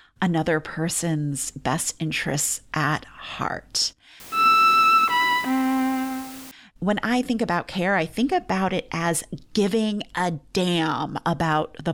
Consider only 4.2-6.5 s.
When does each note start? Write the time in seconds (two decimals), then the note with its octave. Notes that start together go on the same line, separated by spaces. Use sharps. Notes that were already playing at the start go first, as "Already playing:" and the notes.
4.35 E6
5.10 B5
5.48 C4